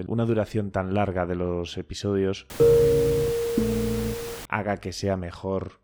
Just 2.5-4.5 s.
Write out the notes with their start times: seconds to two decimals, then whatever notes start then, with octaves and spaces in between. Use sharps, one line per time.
2.60 A1 D2 C#3 A#4
3.57 A#1 A3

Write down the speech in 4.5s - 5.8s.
haga que sea mejor